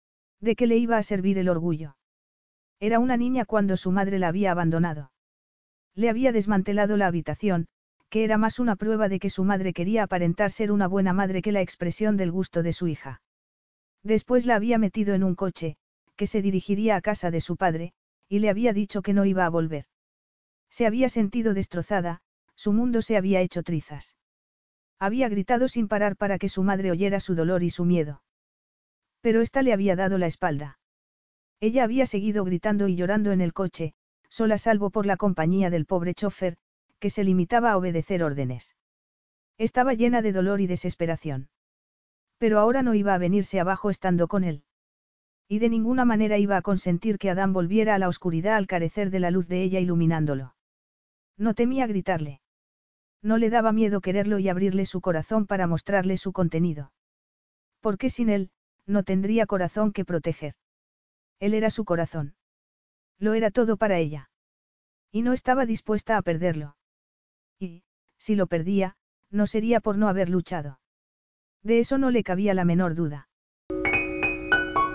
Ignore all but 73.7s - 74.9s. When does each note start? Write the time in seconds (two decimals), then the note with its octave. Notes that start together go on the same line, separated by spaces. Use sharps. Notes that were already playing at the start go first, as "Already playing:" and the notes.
Already playing: D#4 F#4 C#5
73.85 C#7
73.93 D#7
74.23 D#7
74.52 F#6
74.76 C#6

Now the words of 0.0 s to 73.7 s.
¿De qué le iba a servir el orgullo? Era una niña cuando su madre la había abandonado. Le había desmantelado la habitación, que era más una prueba de que su madre quería aparentar ser una buena madre que la expresión del gusto de su hija. Después la había metido en un coche, que se dirigiría a casa de su padre, y le había dicho que no iba a volver. Se había sentido destrozada, su mundo se había hecho trizas. Había gritado sin parar para que su madre oyera su dolor y su miedo. Pero ésta le había dado la espalda. Ella había seguido gritando y llorando en el coche, sola salvo por la compañía del pobre chofer, que se limitaba a obedecer órdenes. Estaba llena de dolor y desesperación. Pero ahora no iba a venirse abajo estando con él. Y de ninguna manera iba a consentir que Adán volviera a la oscuridad al carecer de la luz de ella iluminándolo. No temía gritarle. No le daba miedo quererlo y abrirle su corazón para mostrarle su contenido. Porque sin él, no tendría corazón que proteger. Él era su corazón. Lo era todo para ella. Y no estaba dispuesta a perderlo. Y, si lo perdía, no sería por no haber luchado. De eso no le cabía la menor duda.